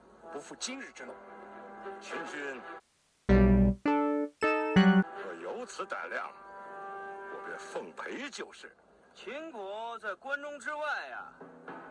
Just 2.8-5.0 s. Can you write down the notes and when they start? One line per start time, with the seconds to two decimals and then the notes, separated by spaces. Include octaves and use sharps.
3.29 B1 G3
3.86 D4 A4
4.41 D#4 A4 E7
4.76 F#3 G3 F#6